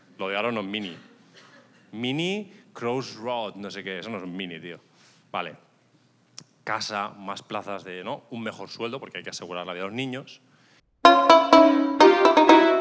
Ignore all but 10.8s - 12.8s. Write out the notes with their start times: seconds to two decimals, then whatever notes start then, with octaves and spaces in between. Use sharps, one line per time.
11.04 C#4 F4
11.30 E4
11.53 C#4 D#4 E4
12.00 D#4 F4 G4
12.25 E4
12.37 D#4
12.48 D#4 E4 F#4